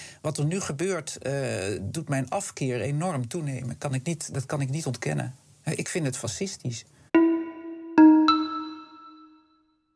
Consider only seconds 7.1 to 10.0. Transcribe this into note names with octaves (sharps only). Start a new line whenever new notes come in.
E4
D#4
E6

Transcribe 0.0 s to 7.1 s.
wat er nu gebeurt, uh, doet mijn afkeer enorm toenemen. Kan ik niet, dat kan ik niet ontkennen. Ik vind het fascistisch.